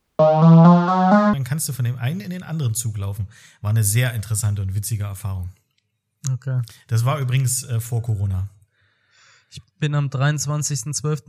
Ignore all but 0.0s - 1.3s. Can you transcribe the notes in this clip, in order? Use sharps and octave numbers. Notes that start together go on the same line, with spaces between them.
D#3
E3
F3
F#3
G#3